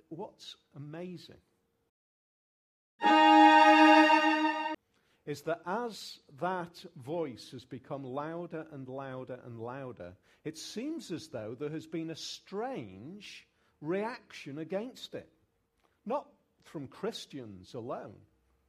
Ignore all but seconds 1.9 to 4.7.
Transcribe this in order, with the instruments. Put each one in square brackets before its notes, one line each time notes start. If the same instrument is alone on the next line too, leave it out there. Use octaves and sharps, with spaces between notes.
[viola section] D#4 A#5 [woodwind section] G#5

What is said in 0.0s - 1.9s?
what's amazing